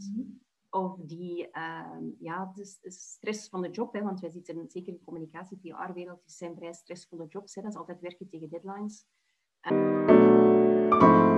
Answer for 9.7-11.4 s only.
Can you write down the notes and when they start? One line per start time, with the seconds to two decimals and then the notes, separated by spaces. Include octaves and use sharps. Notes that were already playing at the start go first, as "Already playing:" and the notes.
Already playing: D#3 G3 B3 D#4
10.08 B2 F#3 A3 D4
10.92 D6
11.00 G#2 F3 A3 C4 E4 B5 C#6